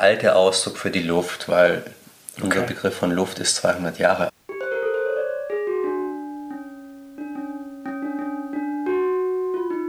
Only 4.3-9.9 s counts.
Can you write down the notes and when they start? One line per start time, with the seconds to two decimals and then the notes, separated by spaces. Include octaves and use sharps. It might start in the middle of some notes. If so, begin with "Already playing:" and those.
4.49 G4
4.61 C5
4.72 A#4
4.82 A4
4.94 C5
5.06 C#5
5.16 D5
5.50 G#4
5.67 F#4
5.84 D4
6.51 C#4
7.18 D4
7.35 C#4
7.86 C#4
8.02 D4
8.19 C#4
8.53 D4
8.86 F#4
9.54 F4
9.70 D#4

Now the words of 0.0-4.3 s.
alte Ausdruck für die Luft, weil okay. unser Begriff von Luft ist 200 Jahre